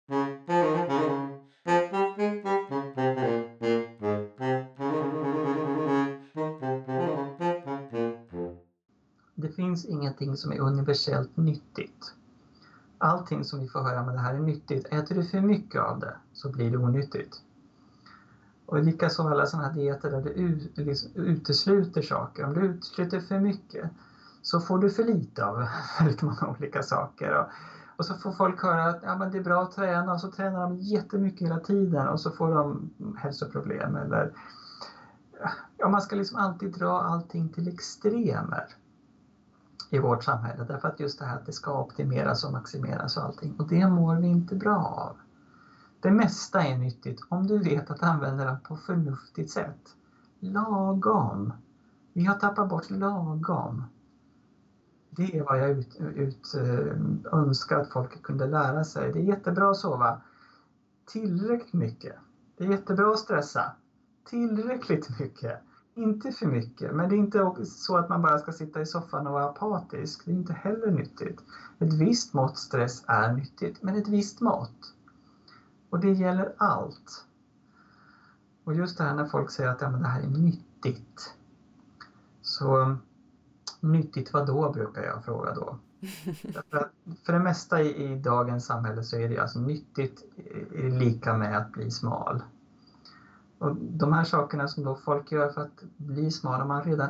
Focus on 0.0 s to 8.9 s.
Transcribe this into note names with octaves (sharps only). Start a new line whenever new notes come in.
C#3
F3
D#3
F3
C#3
D#3
C#3
F3
G3
G#3
G3
C#3
C3
C3
A#2
A#2
G#2
C3
C#3
D#3
C#3
D#3
C#3
D#3
C#3
D#3
C#3
D#3
C#3
D#3
C3
C3
F3
D#3
C#3
F3
C#3
A#2
F2